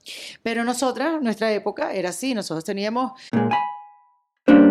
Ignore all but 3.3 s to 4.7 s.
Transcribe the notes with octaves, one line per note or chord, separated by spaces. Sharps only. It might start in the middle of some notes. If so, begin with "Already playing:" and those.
A#2 G#3
G#5 B5
G3 A#3 C#4 D4 C5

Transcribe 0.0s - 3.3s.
Pero nosotras, nuestra época era así, nosotros teníamos,